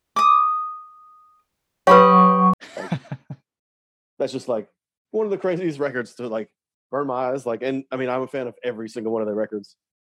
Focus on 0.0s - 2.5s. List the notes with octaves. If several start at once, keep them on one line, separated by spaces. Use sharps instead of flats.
D6 D#6
F#3 G4 B4 C#5 F#5 B5 C#6 D#6